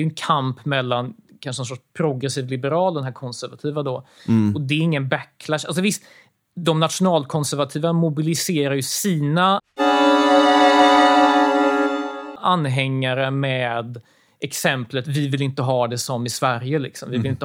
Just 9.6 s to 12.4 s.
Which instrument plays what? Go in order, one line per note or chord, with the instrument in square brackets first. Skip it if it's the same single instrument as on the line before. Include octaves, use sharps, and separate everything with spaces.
[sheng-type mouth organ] C#4 G#4 A5 [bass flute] D4 [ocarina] C#5 [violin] F#5 B5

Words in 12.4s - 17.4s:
anhängare med exemplet vi vill inte ha det som i Sverige. Liksom. Vi vill inte